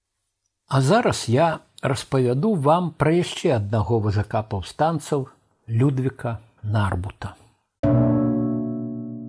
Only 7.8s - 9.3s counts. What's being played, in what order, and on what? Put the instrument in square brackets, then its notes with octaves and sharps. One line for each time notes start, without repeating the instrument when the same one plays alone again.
[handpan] B2 A#3 D4 C#5 E5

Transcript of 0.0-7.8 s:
А зараз я распавяду вам пра яшчэ аднаго вазака паўстанцаў Людвіка Нарбута.